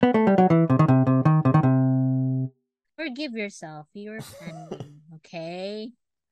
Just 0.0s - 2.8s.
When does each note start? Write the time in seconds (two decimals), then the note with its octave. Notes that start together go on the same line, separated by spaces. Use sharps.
0.03 B3
0.14 A3
0.27 G3
0.38 F#3
0.50 E3
0.70 C3
0.79 D#3
0.88 C3
1.07 C3
1.25 D#3
1.45 C3
1.54 D#3
1.63 C3